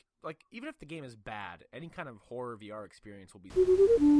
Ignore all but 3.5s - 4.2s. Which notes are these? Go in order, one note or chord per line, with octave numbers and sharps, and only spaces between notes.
F#4
F#4
G4
A#4
D4